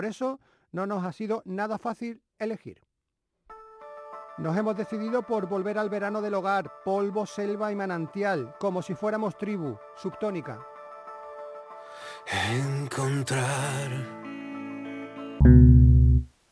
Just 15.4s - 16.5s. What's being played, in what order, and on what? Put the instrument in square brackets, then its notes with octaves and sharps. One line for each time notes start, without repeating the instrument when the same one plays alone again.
[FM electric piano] C#2 B2